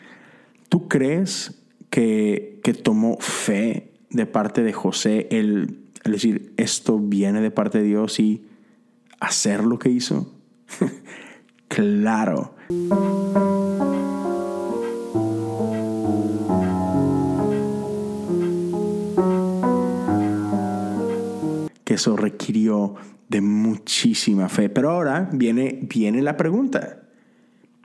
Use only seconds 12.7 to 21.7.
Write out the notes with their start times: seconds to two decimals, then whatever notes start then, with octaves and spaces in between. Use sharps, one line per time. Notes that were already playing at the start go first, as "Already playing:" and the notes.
Already playing: F3
12.91 G3
13.35 G3
13.80 C#4
14.25 F4
14.70 A#3
15.14 A2
15.59 A3
16.04 G#2
16.49 F#2
16.94 C#3
17.39 G#3
17.83 G#3
18.28 F3
18.73 G#3
19.17 F#3
19.63 B3
20.08 G#2
20.52 G3
20.96 A#3
21.42 D#3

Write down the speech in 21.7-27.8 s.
que eso requirió de muchísima fe. Pero ahora viene, viene la pregunta.